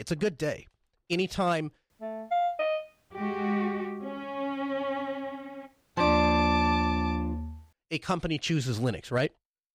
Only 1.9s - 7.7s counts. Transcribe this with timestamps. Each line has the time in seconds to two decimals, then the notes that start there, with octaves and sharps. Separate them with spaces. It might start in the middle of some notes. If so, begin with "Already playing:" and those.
2.01 A3
2.31 F5
2.59 D#5
3.15 G#3 F#4 G4
4.02 C#4
5.97 D#2 F3 D4 A5 D6